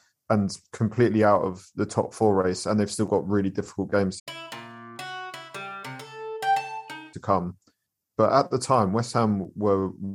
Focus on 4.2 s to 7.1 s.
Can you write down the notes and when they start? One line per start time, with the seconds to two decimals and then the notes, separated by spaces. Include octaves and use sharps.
4.28 E4
4.52 A#2
4.99 F#4
5.34 E4
5.54 G3
5.85 C3
5.99 A4
6.42 G5
6.56 A5
6.90 D#4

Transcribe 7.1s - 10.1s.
to come. But at the time, West Ham were